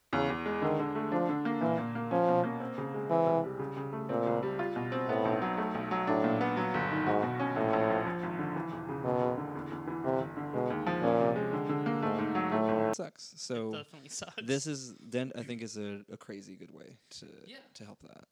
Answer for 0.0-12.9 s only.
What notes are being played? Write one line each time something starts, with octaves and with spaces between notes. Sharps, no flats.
E2 C#3
E2
G#3
D3 D#3
D3
A3
F3 D4
D3
A#3
A#2 E3
A#2
A#3
F3 C#4
B2
A#3
C4
C#3
G#3
E3 C4
C2
G3
C#3
C#3
A3
A#2 C4
C#2
G3
F4
B2
C4
A2 B3
B1
F#3
A3
B1
F#3
A2 D4
A#2
B3
F#3
G1
D#3
G#2 F#4
B2
C#4
A#1 A2
A#1
F3
F3
G#1
D3
E3
E1
C#3
F#1 B2
F#1
D3
E2
E2
E3
G1 C3
G1
D3
B2 G#3
D#2
F3
A#2 C#4
C3
G#3
D3
D3
A#3
G#2 A3
G#2
F#3
A2 A3
G#1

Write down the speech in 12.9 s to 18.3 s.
sucks. So definitely sucks. this is then I think is a, a crazy good way to Yeah. to help that.